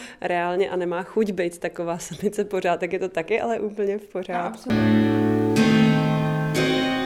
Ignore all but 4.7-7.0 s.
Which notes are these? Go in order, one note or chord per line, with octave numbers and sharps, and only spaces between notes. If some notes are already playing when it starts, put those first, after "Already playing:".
Already playing: A2 A3 D4 F#4
D#3 A3 C4 D#4
F#3 C4 F#4 C5 D#5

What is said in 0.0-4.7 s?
reálně a nemá chuť být taková samice pořád, tak je to taky ale úplně v pořádku.